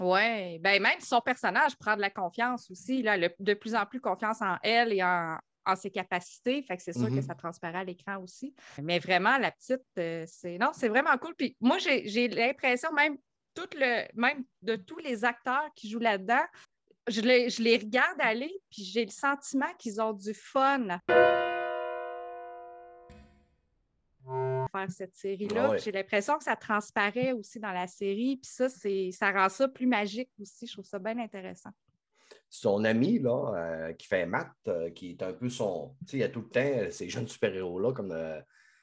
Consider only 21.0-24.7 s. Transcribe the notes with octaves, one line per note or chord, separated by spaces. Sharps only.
F4 B4 D#5
C3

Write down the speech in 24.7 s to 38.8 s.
faire cette série-là. Ah ouais. J'ai l'impression que ça transparaît aussi dans la série, puis ça, c'est, ça rend ça plus magique aussi. Je trouve ça bien intéressant. son ami là, euh, qui fait Matt, euh, qui est un peu son. Tu sais, il y a tout le temps euh, ces jeunes super-héros-là, comme euh,